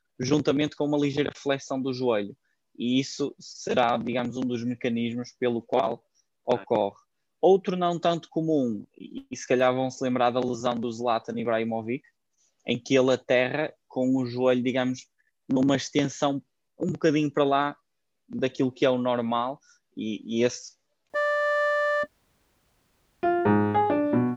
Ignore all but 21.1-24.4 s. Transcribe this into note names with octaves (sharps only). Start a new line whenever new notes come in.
D5
F4
G#2
G#4
D4
B2